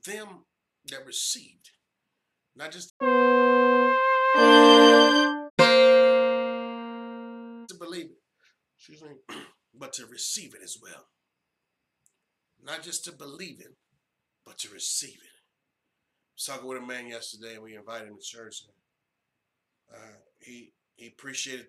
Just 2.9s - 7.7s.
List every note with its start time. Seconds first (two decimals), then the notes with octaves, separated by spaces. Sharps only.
3.03 B3 C5
4.39 A#3 D4 G6
5.59 A#3 C5